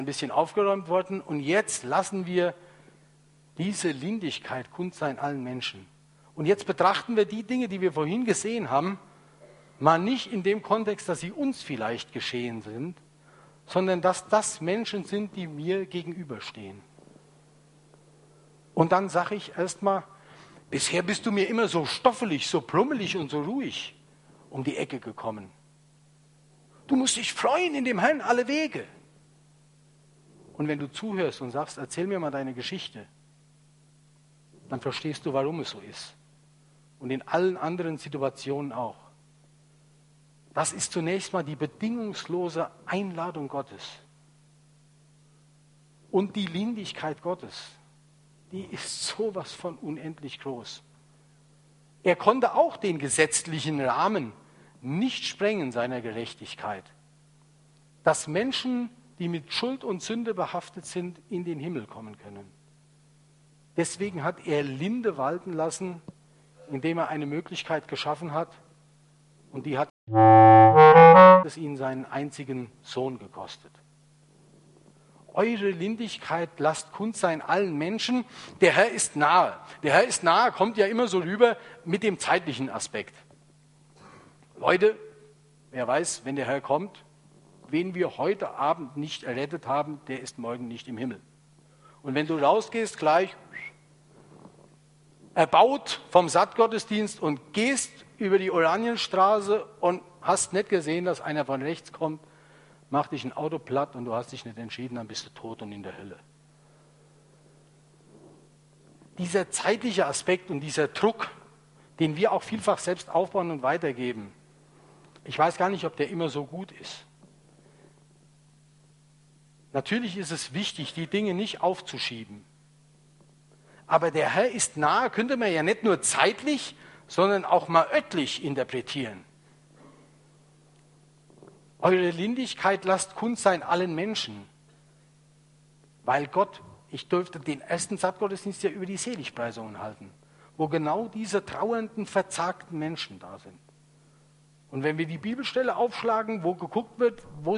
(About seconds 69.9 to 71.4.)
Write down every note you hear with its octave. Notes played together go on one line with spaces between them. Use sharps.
A2
D#3
E3
F#3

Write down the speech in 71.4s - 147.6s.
es ihnen seinen einzigen Sohn gekostet. Eure Lindigkeit lasst kund sein allen Menschen. Der Herr ist nahe. Der Herr ist nahe kommt ja immer so rüber mit dem zeitlichen Aspekt. Leute, wer weiß, wenn der Herr kommt, wen wir heute Abend nicht errettet haben, der ist morgen nicht im Himmel. Und wenn du rausgehst, gleich erbaut vom Sattgottesdienst und gehst über die Oranienstraße und hast nicht gesehen, dass einer von rechts kommt, macht dich ein Auto platt und du hast dich nicht entschieden, dann bist du tot und in der Hölle. Dieser zeitliche Aspekt und dieser Druck, den wir auch vielfach selbst aufbauen und weitergeben, ich weiß gar nicht, ob der immer so gut ist. Natürlich ist es wichtig, die Dinge nicht aufzuschieben. Aber der Herr ist nahe, könnte man ja nicht nur zeitlich, sondern auch mal örtlich interpretieren. Eure Lindigkeit lasst kund sein allen Menschen, weil Gott, ich durfte den ersten Sattgottesdienst ja über die Seligpreisungen halten, wo genau diese trauernden, verzagten Menschen da sind. Und wenn wir die Bibelstelle aufschlagen, wo geguckt wird, wo